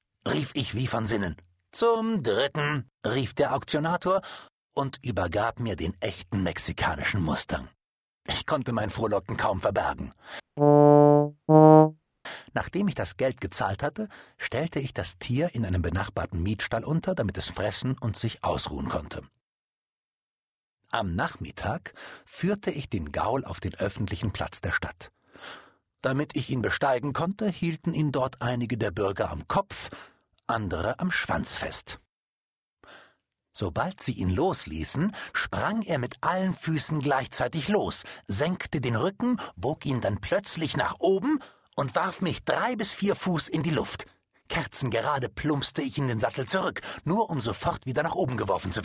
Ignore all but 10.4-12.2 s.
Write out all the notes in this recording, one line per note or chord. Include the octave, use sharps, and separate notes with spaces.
D3
D#3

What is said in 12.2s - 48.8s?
Nachdem ich das Geld gezahlt hatte, stellte ich das Tier in einem benachbarten Mietstall unter, damit es fressen und sich ausruhen konnte. Am Nachmittag führte ich den Gaul auf den öffentlichen Platz der Stadt. Damit ich ihn besteigen konnte, hielten ihn dort einige der Bürger am Kopf, andere am Schwanz fest. Sobald sie ihn losließen, sprang er mit allen Füßen gleichzeitig los, senkte den Rücken, bog ihn dann plötzlich nach oben und warf mich drei bis vier Fuß in die Luft. Kerzengerade plumpste ich in den Sattel zurück, nur um sofort wieder nach oben geworfen zu